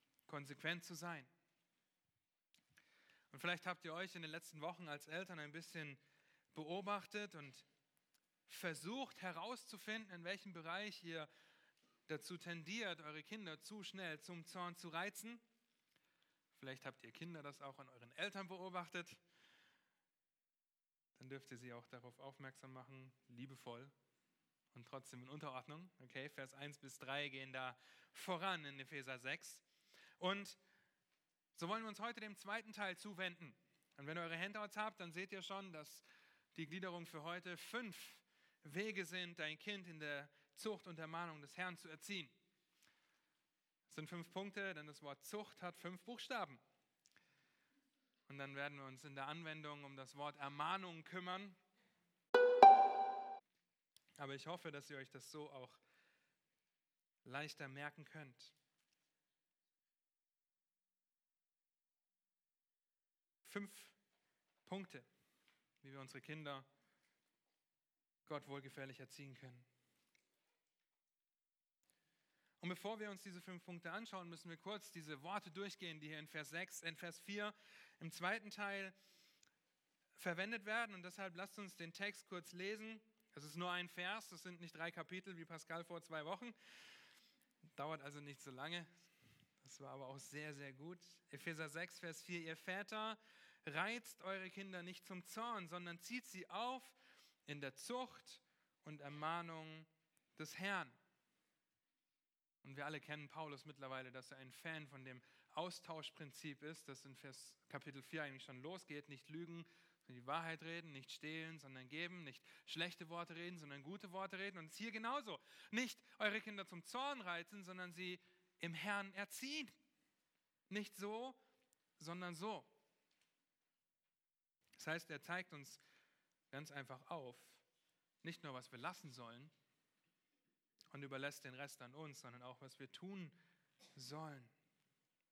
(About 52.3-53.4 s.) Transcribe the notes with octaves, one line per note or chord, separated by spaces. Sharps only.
B4
G5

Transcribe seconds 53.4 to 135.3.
Aber ich hoffe, dass ihr euch das so auch leichter merken könnt. Fünf Punkte, wie wir unsere Kinder Gott wohlgefährlich erziehen können. Und bevor wir uns diese fünf Punkte anschauen, müssen wir kurz diese Worte durchgehen, die hier in Vers 6, in Vers 4 im zweiten Teil verwendet werden. Und deshalb lasst uns den Text kurz lesen. Es ist nur ein Vers, das sind nicht drei Kapitel wie Pascal vor zwei Wochen. Dauert also nicht so lange. Das war aber auch sehr, sehr gut. Epheser 6, Vers 4. Ihr Väter, reizt eure Kinder nicht zum Zorn, sondern zieht sie auf in der Zucht und Ermahnung des Herrn. Und wir alle kennen Paulus mittlerweile, dass er ein Fan von dem Austauschprinzip ist, das in Vers Kapitel 4 eigentlich schon losgeht. Nicht lügen, sondern die Wahrheit reden, nicht stehlen, sondern geben, nicht schlechte Worte reden, sondern gute Worte reden. Und es ist hier genauso. Nicht eure Kinder zum Zorn reizen, sondern sie im Herrn erziehen. Nicht so, sondern so. Das heißt, er zeigt uns ganz einfach auf, nicht nur, was wir lassen sollen und überlässt den Rest an uns, sondern auch, was wir tun sollen.